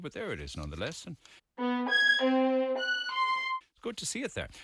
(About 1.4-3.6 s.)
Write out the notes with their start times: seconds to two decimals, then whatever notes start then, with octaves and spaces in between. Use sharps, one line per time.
1.59 B3
1.90 G#6
2.23 C4
2.77 F#6
3.14 C6